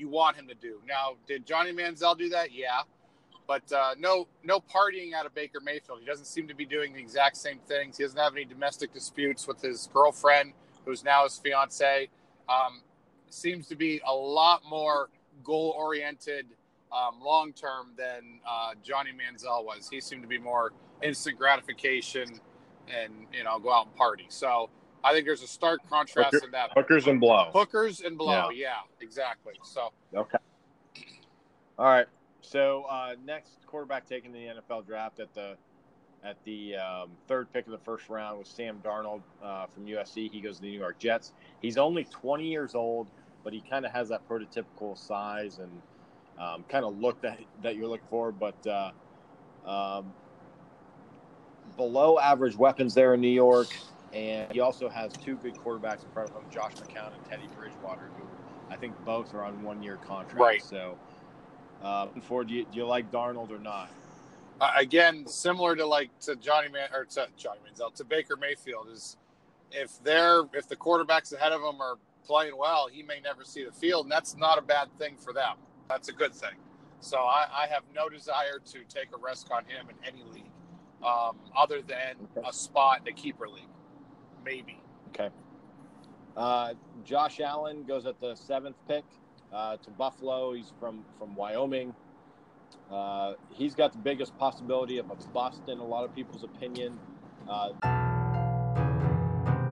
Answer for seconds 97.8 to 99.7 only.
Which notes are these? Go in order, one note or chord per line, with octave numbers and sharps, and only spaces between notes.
B1 E2 B2 E5 A5 F6
F5
D#1 E2 C#3 G#5
C#2 F#2 B2
C3 D#3 G#3 B3 C4